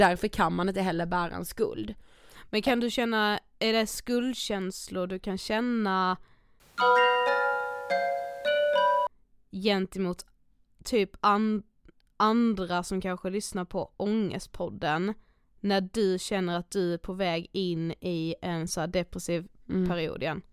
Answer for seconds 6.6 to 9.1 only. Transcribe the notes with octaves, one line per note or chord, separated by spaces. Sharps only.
B4 F#5 B5 D#6 F6
G6 A#6 C7 F7
C#5 G#5 F6 A6
C#5 F5 G6 C7
D5 F#6 D7 F#7
C#5 B5 G6